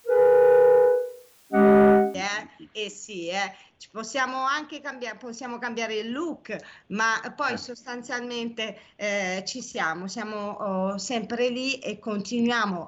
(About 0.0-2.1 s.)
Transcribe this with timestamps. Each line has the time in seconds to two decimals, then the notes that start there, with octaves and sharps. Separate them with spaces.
0.07 G#4 A#4 B4
1.52 G#3 C#4 G4 D#5 F#5